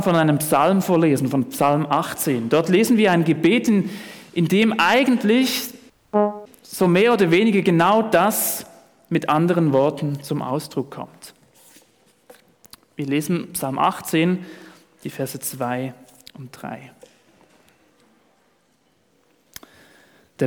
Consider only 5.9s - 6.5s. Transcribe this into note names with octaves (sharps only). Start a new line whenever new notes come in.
G#3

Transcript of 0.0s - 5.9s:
von einem Psalm vorlesen, von Psalm 18. Dort lesen wir ein Gebet, in, in dem eigentlich